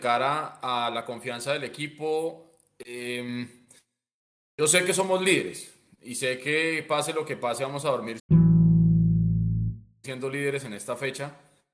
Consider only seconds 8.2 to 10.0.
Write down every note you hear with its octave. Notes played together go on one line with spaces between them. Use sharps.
A1 E3 F#3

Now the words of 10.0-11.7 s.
siendo líderes en esta fecha